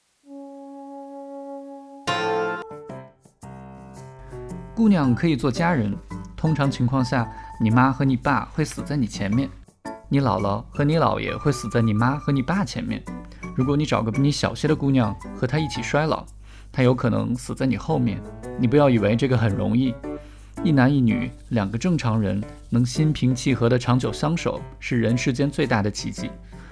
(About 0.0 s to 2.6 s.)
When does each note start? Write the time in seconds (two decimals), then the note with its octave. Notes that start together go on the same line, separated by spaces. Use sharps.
0.26 C#4
2.07 A2 F3 F4 A4